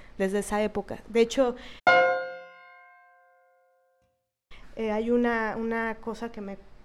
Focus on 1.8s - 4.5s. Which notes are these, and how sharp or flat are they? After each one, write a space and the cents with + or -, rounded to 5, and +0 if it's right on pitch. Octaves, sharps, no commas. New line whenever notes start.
C5 +0 F5 +35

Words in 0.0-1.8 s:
desde esa época. De hecho,